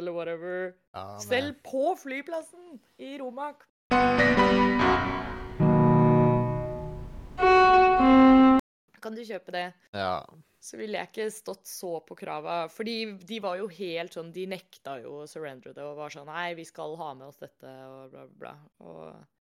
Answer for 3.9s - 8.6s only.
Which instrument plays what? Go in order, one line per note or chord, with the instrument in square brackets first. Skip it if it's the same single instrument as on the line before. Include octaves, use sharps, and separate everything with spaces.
[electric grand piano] G1 B3 F#5 C6
A#1 B3 D5 A#6 B6
G3 B3 B5
B1 F#2 F#4
[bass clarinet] B2 [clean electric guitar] D#3 F#3 A#3
[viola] F#4
C4